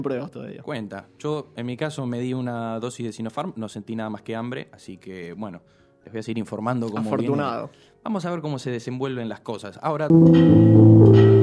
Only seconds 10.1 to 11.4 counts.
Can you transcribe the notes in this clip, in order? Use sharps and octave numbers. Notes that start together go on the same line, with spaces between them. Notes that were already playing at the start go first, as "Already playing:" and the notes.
Already playing: E3
C4
A2
A2
G4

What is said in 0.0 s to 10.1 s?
pruebas todavía. Cuenta. Yo, en mi caso, me di una dosis de Sinopharm, no sentí nada más que hambre, así que, bueno, les voy a seguir informando cómo Afortunado. viene. Vamos a ver cómo se desenvuelven las cosas. Ahora,